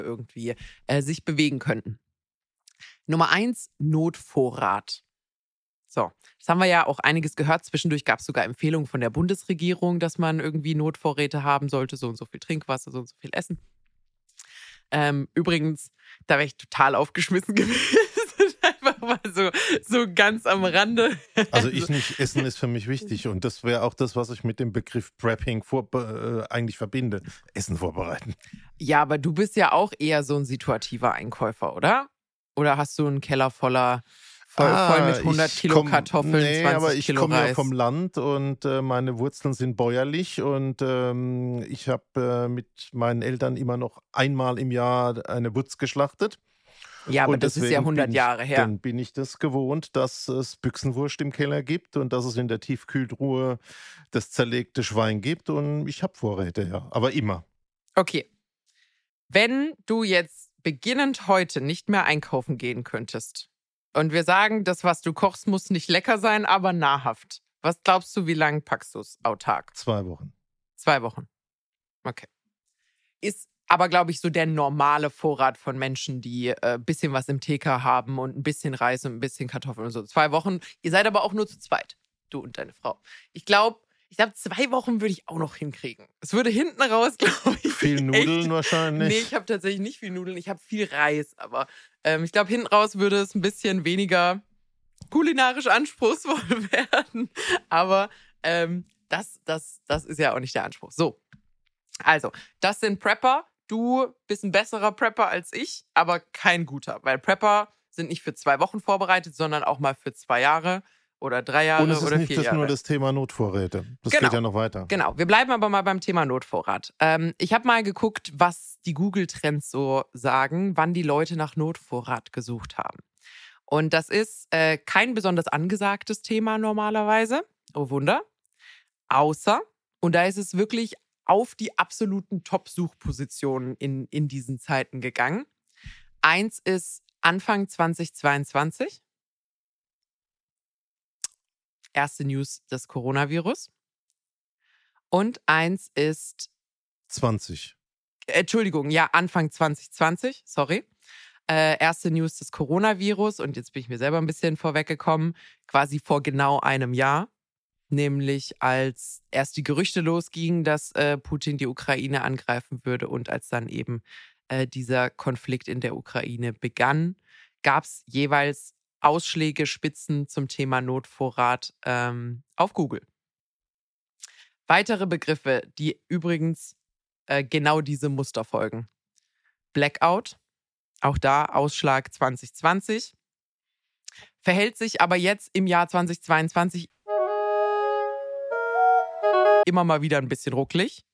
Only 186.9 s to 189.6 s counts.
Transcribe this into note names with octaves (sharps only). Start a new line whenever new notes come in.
G#4 D#5
F#4
G#4 D#5
D#5
E5
C#5
A#4 E5
F#5
E5
G#4 D#5
F#4
G#4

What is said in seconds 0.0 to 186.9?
irgendwie äh, sich bewegen könnten. Nummer eins, Notvorrat. So, das haben wir ja auch einiges gehört. Zwischendurch gab es sogar Empfehlungen von der Bundesregierung, dass man irgendwie Notvorräte haben sollte, so und so viel Trinkwasser, so und so viel Essen. Ähm, übrigens, da wäre ich total aufgeschmissen gewesen. Einfach mal so, so ganz am Rande. Also ich nicht, Essen ist für mich wichtig. Und das wäre auch das, was ich mit dem Begriff Prepping vor, äh, eigentlich verbinde. Essen vorbereiten. Ja, aber du bist ja auch eher so ein situativer Einkäufer, oder? Oder hast du einen Keller voller, voll, voll mit 100 Ah, ich Kilo komm- Kartoffeln, nee, 20 aber ich komme ja vom Land und äh, meine Wurzeln sind bäuerlich und ähm, ich habe äh, mit meinen Eltern immer noch einmal im Jahr eine Wurz geschlachtet. Ja, aber und das ist ja deswegen 100 bin Jahre ich, her. Dann bin ich das gewohnt, dass es Büchsenwurst im Keller gibt und dass es in der Tiefkühltruhe das zerlegte Schwein gibt und ich habe Vorräte, ja, aber immer. Okay. Wenn du jetzt beginnend heute nicht mehr einkaufen gehen könntest und wir sagen, das, was du kochst, muss nicht lecker sein, aber nahrhaft. Was glaubst du, wie lange packst du es autark? Zwei Wochen. Zwei Wochen. Okay. Ist aber, glaube ich, so der normale Vorrat von Menschen, die äh, bisschen was im TK haben und ein bisschen Reis und ein bisschen Kartoffeln und so. Zwei Wochen. Ihr seid aber auch nur zu zweit, du und deine Frau. Ich glaube, ich glaube, zwei Wochen würde ich auch noch hinkriegen. Es würde hinten raus, glaube ich. Viel Nudeln echt- wahrscheinlich. Nee, ich habe tatsächlich nicht viel Nudeln, ich habe viel Reis, aber ähm, ich glaube, hinten raus würde es ein bisschen weniger kulinarisch anspruchsvoll werden. Aber ähm, das, das, das ist ja auch nicht der Anspruch. So. Also, das sind Prepper. Du bist ein besserer Prepper als ich, aber kein guter, weil Prepper sind nicht für zwei Wochen vorbereitet, sondern auch mal für zwei Jahre oder drei Jahre Und es ist oder nicht vier das Jahre. nur das Thema Notvorräte. Das Genau. geht ja noch weiter. Genau, wir bleiben aber mal beim Thema Notvorrat. Ähm, ich habe mal geguckt, was die Google-Trends so sagen, wann die Leute nach Notvorrat gesucht haben. Und das ist äh, kein besonders angesagtes Thema normalerweise. Oh Wunder. Außer, und da ist es wirklich auf die absoluten Top-Suchpositionen in, in diesen Zeiten gegangen. Eins ist Anfang 2022. Erste News des Coronavirus. Und eins ist, 20. Entschuldigung, ja, Anfang 2020, sorry. Äh, erste News des Coronavirus. Und jetzt bin ich mir selber ein bisschen vorweggekommen, quasi vor genau einem Jahr. Nämlich als erst die Gerüchte losgingen, dass äh, Putin die Ukraine angreifen würde und als dann eben äh, dieser Konflikt in der Ukraine begann, gab es jeweils Ausschläge, Spitzen zum Thema Notvorrat ähm, auf Google. Weitere Begriffe, die übrigens äh, genau diese Muster folgen. Blackout, auch da Ausschlag 2020. Verhält sich aber jetzt im Jahr 2022